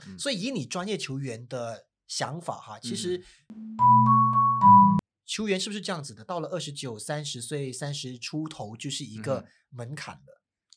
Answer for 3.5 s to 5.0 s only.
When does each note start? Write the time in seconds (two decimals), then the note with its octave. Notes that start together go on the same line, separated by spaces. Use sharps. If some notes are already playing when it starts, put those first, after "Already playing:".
Already playing: A3
3.79 B2 A3 B5
4.06 C#6
4.33 C#6
4.61 A2 E3 G3 B5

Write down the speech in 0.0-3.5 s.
嗯所以以你专业球员的想法哈，其实嗯